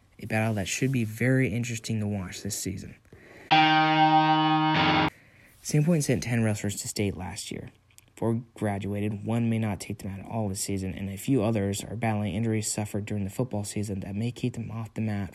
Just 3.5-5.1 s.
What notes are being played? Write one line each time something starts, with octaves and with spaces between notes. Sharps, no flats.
D#3 G5
F2 D#3